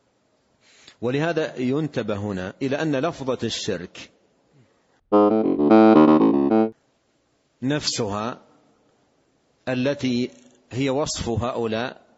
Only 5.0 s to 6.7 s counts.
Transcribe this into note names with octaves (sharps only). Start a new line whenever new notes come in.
G#2
A2
F#1
D2
A2
D#2
D#2
A1
C#2
A2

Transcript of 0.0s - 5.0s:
ولهذا ينتبه هنا إلى أن لفظة الشرك